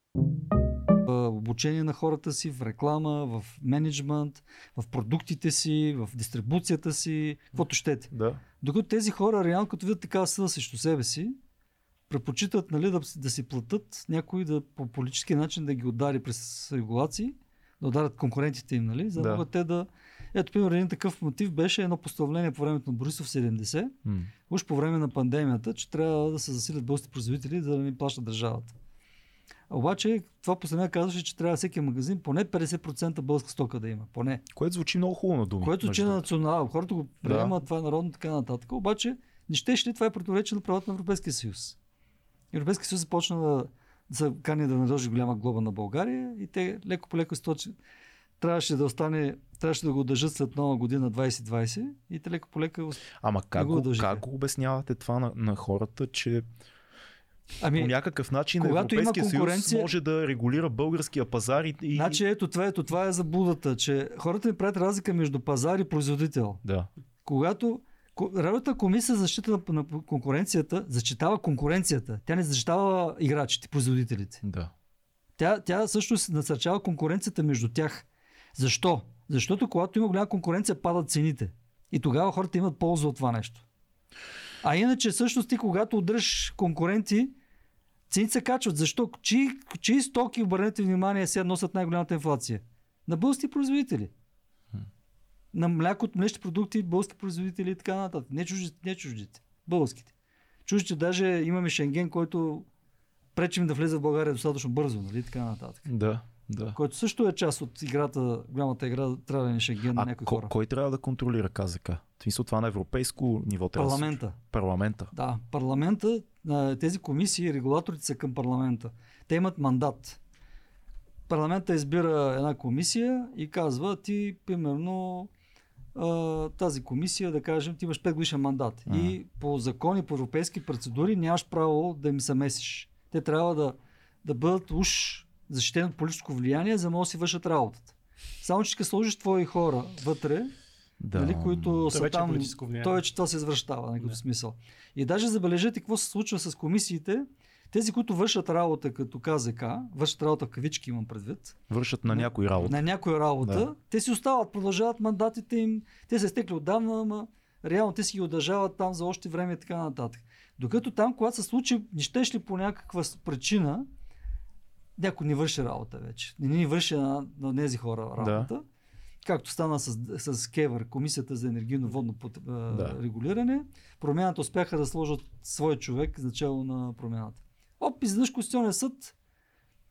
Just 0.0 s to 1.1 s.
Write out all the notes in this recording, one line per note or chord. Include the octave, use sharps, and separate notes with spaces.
F2 C3 D#3
C#2 B2 G#3 D#5
F3 G#3 D5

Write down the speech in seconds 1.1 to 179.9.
обучение на хората си, в реклама, в менеджмент, в продуктите си, в дистрибуцията си, каквото щете. Да. Докато тези хора, реално като видят такава сила срещу себе си, предпочитат нали, да, да си платят някой да, по политически начин да ги удари през регулации, да ударят конкурентите им, нали? за да, Да. могат те да... Ето, примерно, един такъв мотив беше едно постановление по времето на Борисов 70, М. уж по време на пандемията, че трябва да се засилят българските производители, за да не плащат държавата. Обаче това постановление казваше, че трябва всеки магазин поне 50% българска стока да има. Поне. Което звучи много хубаво на думи. Което между на другото. национално. Хората го приемат, това е народно, така нататък. Обаче, не щеше ли това е противоречие на правата на Европейския съюз? Европейския съюз започна да, се кани да наложи голяма глоба на България и те леко по леко сточи. Трябваше да остане, трябваше да го държат след нова година 2020 и те леко по леко. Ама как го удължиха. как обяснявате това на, на хората, че по Ами, някакъв начин когато има Европейския съюз конкуренция- може да регулира българския пазар и... и... значи ето това, ето това е заблудата, че хората не правят разлика между пазар и производител. Да. когато ко- Работа комисия за защита на, конкуренцията защитава конкуренцията. Тя не защитава играчите, производителите. Да. Тя, тя също насърчава конкуренцията между тях. Защо? Защото когато има голяма конкуренция, падат цените. И тогава хората имат полза от това нещо. А иначе всъщност ти, когато удръж конкуренти, цените се качват. Защо? Чии, чии стоки, обърнете внимание, сега носят най-голямата инфлация? На български производители. На мляко от млечни продукти, български производители и така нататък. Не чуждите, не чуждите. Българските. Чуждите даже имаме Шенген, който пречим да влезе в България достатъчно бързо, нали? Така нататък. Да. Да. Който също е част от играта, голямата игра, трябва да е Шенген на някои ко, хора. кой трябва да контролира КЗК? Смисъл това на европейско ниво трябва да Парламента. случва. Парламента. Да, парламента, тези комисии, регулаторите са към парламента. Те имат мандат. Парламента избира една комисия и казва, ти, примерно, а, тази комисия, да кажем, ти имаш 5 годишен мандат. Ага. И по закони, по европейски процедури нямаш право да им се месиш. Те трябва да, да бъдат уж защитени от политическо влияние, за да могат да си вършат работата. Само, че като сложиш твои хора вътре, Да. нали, които са е там, влияние. той е, че това се извръщава, нали, като смисъл. И даже забележете какво се случва с комисиите. Тези, които вършат работа като КЗК, вършат работа в кавички имам предвид, Вършат на някой работа. на някоя работа, Да. те си остават, продължават мандатите им, те са изтекли отдавна, ама реално те си ги удържават там за още време и така нататък. Докато там, когато се случи, не щеш ли по някаква причина, някой не върши работа вече. Не ни върши на, на тези хора работа. Както стана с, с КЕВР, Комисията за енергийно водно под, да. Да. регулиране, промяната успяха да сложат свой човек за начало на промяната. Оп, изведнъж Конституционен съд